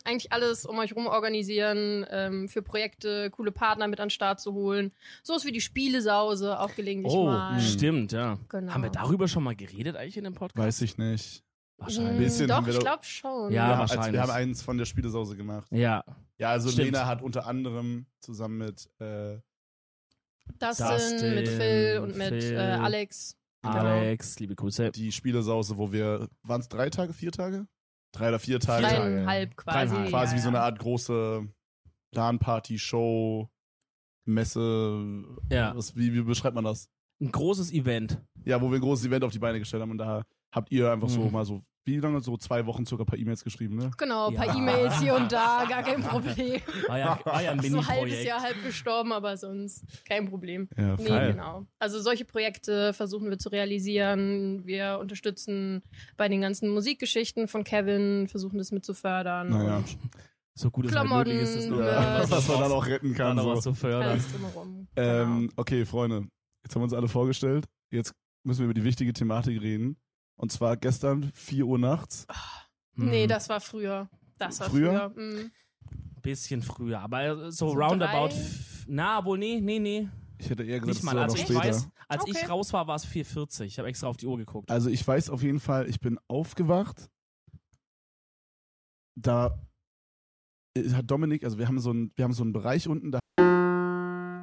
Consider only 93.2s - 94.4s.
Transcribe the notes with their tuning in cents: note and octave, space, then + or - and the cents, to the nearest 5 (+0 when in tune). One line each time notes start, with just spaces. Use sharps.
F3 +35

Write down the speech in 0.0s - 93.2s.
Eigentlich alles um euch rum organisieren, ähm, für Projekte coole Partner mit an den Start zu holen. So ist wie die Spielesause auch gelegentlich Oh, mal. stimmt, ja. Genau. Haben wir darüber schon mal geredet eigentlich in dem Podcast? Weiß ich nicht. Wahrscheinlich. bisschen Hm, haben Doch, wir ich glaube schon. Ja, wir, haben, wahrscheinlich. als, wir haben eins von der Spielesause gemacht. Ja. Ja, also Stimmt. Lena hat unter anderem zusammen mit äh, Dustin, Dustin, mit Phil und mit Phil. Äh, Alex. Genau. Alex, liebe Grüße. die Spielesause, wo wir, waren es drei Tage, vier Tage? Drei oder vier Tage. Dreieinhalb quasi. Dreieinhalb. Quasi ja, wie so ja. eine Art große LAN-Party, Show, Messe. Ja. Was, wie, wie beschreibt man das? Ein großes Event. Ja, wo wir ein großes Event auf die Beine gestellt haben und da habt ihr einfach so Mhm. mal so, wie lange? So zwei Wochen circa ein paar E-Mails geschrieben, ne? Genau, ein paar Ja. E-Mails hier und da, gar kein Problem. War ja, war ja ein so ein halbes. Jahr halb gestorben, aber sonst kein Problem. Ja, Nee, Geil. genau. Also solche Projekte versuchen wir zu realisieren. Wir unterstützen bei den ganzen Musikgeschichten von Kevin, versuchen das mit zu fördern. Naja. So gut es halt Klamotten, möglich ist, es noch, Ja, was, man dann auch retten kann. So. was zu fördern. drumherum. Ähm, genau. okay, Freunde, jetzt haben wir uns alle vorgestellt. Jetzt müssen wir über die wichtige Thematik reden. Und zwar gestern, 4 Uhr nachts. Hm. Nee, das war früher. Das war Früher? früher. Mhm. Bisschen früher, aber so, So roundabout. drei? Na, wohl nee, nee, nee. Ich hätte eher gesagt, Nicht es mal. war Also noch ich später. weiß, als ich Okay. raus war, war es 4,40. Ich habe extra auf die Uhr geguckt. Also ich weiß auf jeden Fall, ich bin aufgewacht. Da äh, hat Dominik, also wir haben so ein, wir haben so einen Bereich unten, da